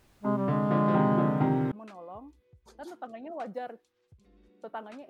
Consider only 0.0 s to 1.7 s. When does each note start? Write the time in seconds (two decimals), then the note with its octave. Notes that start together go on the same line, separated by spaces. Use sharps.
0.23 C3 G#3
0.37 G3
0.48 D3
0.51 G#3
0.71 D3 F3
0.88 F3
0.94 C3 D#3
1.17 D3 F3
1.40 C3 D#3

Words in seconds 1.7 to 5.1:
menolong kan tetangganya wajar. Tetangganya